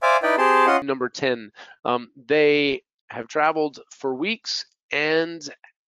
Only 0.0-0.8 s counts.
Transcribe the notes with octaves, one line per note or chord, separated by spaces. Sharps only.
C5 D5 E5 F5 G#5 D6
D#4 E4 B4 D5 G5
C4 G4 G#4 A5 C6
C#4 F4 D#5 F#5 C6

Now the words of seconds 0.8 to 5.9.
number 10 um they have traveled for weeks and